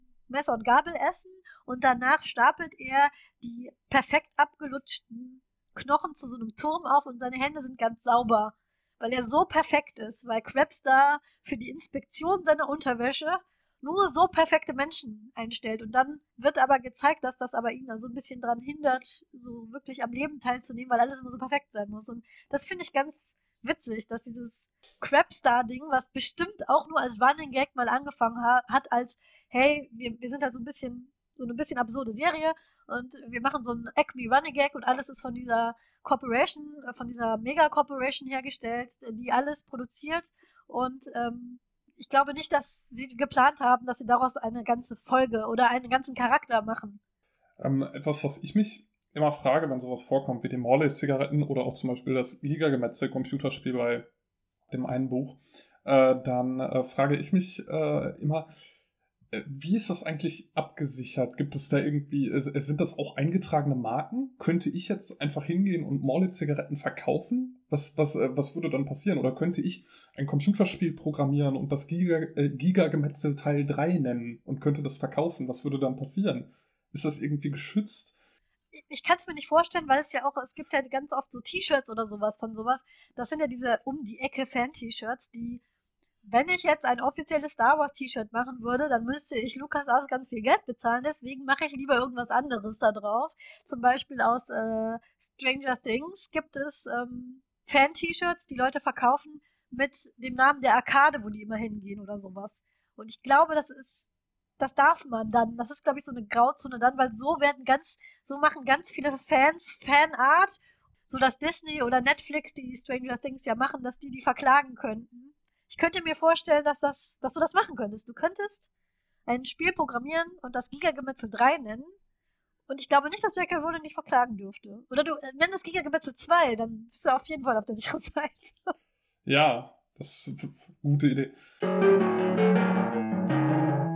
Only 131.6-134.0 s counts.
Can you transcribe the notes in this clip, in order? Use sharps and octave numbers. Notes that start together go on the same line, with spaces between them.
F#3 G#4
A2 G4
A2 F#4
F#3
F#3 A4
A2 A#4
A2
A2
F#2
C#3 D#4
E3
C#3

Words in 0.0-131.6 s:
Messer und Gabel essen und danach stapelt er die perfekt abgelutschten Knochen zu so einem Turm auf und seine Hände sind ganz sauber, weil er so perfekt ist, weil Krebs da für die Inspektion seiner Unterwäsche nur so perfekte Menschen einstellt. Und dann wird aber gezeigt, dass das aber ihn da so ein bisschen dran hindert, so wirklich am Leben teilzunehmen, weil alles immer so perfekt sein muss. Und das finde ich ganz witzig, dass dieses Crapstar-Ding, was bestimmt auch nur als Running Gag mal angefangen ha hat, als, hey, wir, wir sind halt so ein bisschen, so eine bisschen absurde Serie und wir machen so ein Acme Running Gag und alles ist von dieser Corporation, von dieser Mega Corporation hergestellt, die alles produziert und ähm, ich glaube nicht, dass sie geplant haben, dass sie daraus eine ganze Folge oder einen ganzen Charakter machen. Ähm, etwas, was ich mich immer frage, wenn sowas vorkommt, wie die Morley-Zigaretten oder auch zum Beispiel das Gigagemetzel-Computerspiel bei dem einen Buch, äh, dann äh, frage ich mich äh, immer, wie ist das eigentlich abgesichert? Gibt es da irgendwie, sind das auch eingetragene Marken? Könnte ich jetzt einfach hingehen und Morley-Zigaretten verkaufen? Was, was, äh, was würde dann passieren? Oder könnte ich ein Computerspiel programmieren und das Giga, äh, Giga-Gemetzel Teil 3 nennen und könnte das verkaufen? Was würde dann passieren? Ist das irgendwie geschützt? ich kann es mir nicht vorstellen, weil es ja auch, es gibt ja ganz oft so T-Shirts oder sowas von sowas. Das sind ja diese um die Ecke Fan-T-Shirts, die wenn ich jetzt ein offizielles Star Wars T-Shirt machen würde, dann müsste ich Lukas aus ganz viel Geld bezahlen. Deswegen mache ich lieber irgendwas anderes da drauf. Zum Beispiel aus äh, Stranger Things gibt es ähm, Fan-T-Shirts, die Leute verkaufen mit dem Namen der Arkade, wo die immer hingehen oder sowas. Und ich glaube, das ist, das darf man dann. Das ist, glaube ich, so eine Grauzone dann, weil so werden ganz, so machen ganz viele Fans Fanart, so dass Disney oder Netflix, die Stranger Things ja machen, dass die die verklagen könnten ich könnte mir vorstellen, dass, das, dass du das machen könntest. Du könntest ein Spiel programmieren und das Gigagemetzel 3 nennen. Und ich glaube nicht, dass J.K. Rowling dich verklagen dürfte. Oder du äh, nenn das Gigagemetzel 2, dann bist du auf jeden Fall auf der sicheren Seite. Ja, das ist eine gute Idee.